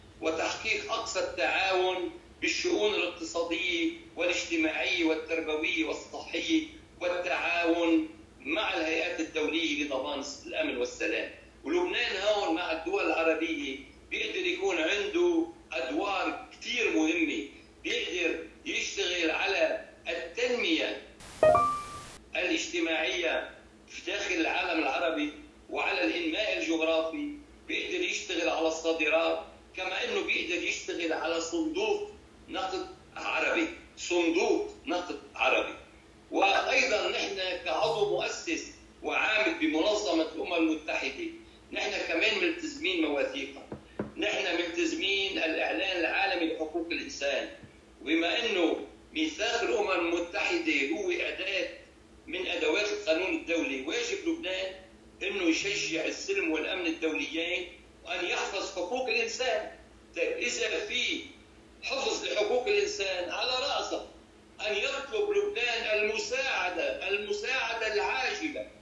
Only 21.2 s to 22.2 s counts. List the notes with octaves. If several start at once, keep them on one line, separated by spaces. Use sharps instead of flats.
D#5
F5
D6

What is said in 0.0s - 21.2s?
وتحقيق أقصى التعاون بالشؤون الاقتصادية والاجتماعية والتربوية والصحية والتعاون مع الهيئات الدولية لضمان الأمن والسلام. ولبنان هون مع الدول العربية بيقدر يكون عنده أدوار كثير مهمة. بيقدر يشتغل على التنمية